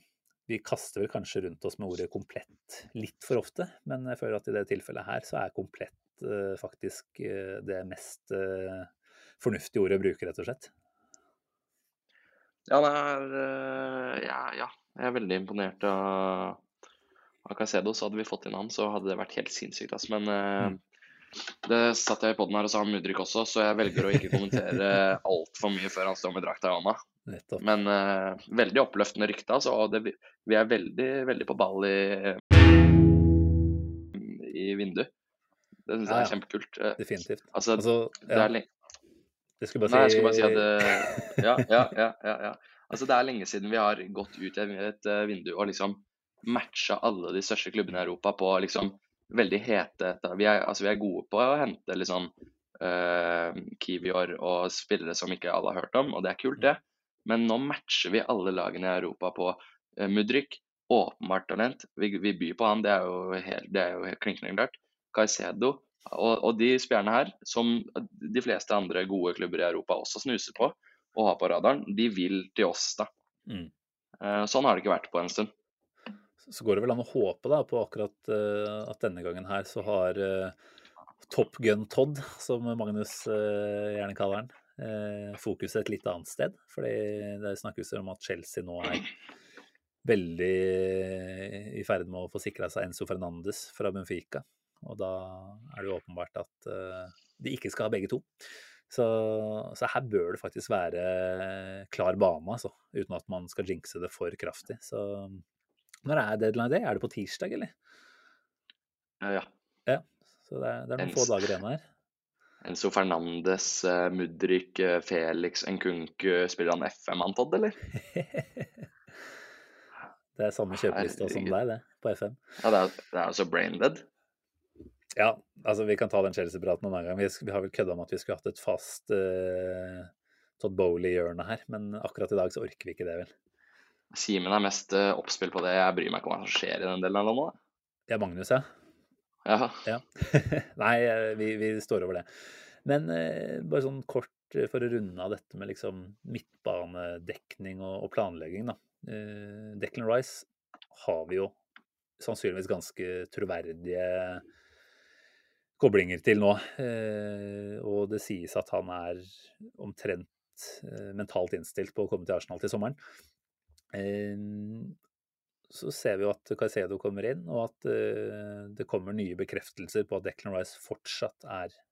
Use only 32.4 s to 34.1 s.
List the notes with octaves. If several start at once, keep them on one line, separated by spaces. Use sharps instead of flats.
E2 G#2 C#3 E3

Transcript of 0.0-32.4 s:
vi kaster vel kanskje rundt oss med ordet komplett litt for ofte, men jeg føler at i det tilfellet her så er komplett eh, faktisk eh, det mest eh, fornuftige ordet å bruke, rett og slett. Ja, det er eh, ja, ja, jeg er veldig imponert av, av. Så hadde vi fått inn han, så hadde det vært helt sinnssykt. Altså. Men eh, det satt jeg i poden her og sa om Mudrik også, så jeg velger å ikke kommentere altfor mye før han står med drakta i hånda. Nettopp. Men uh, veldig oppløftende rykte, altså. Og det, vi er veldig, veldig på ball i,